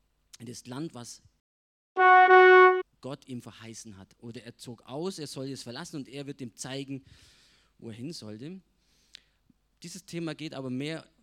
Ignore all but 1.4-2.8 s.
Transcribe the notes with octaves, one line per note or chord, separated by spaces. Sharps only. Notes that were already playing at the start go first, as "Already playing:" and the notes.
F#4
F#4